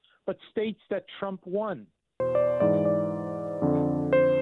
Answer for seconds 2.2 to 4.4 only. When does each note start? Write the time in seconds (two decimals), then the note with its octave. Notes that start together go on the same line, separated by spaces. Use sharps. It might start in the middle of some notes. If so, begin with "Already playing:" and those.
Already playing: E2 B2 C5
2.35 D5
2.60 G#2 E3 D5
2.85 D5
3.62 F2 D3
4.13 C5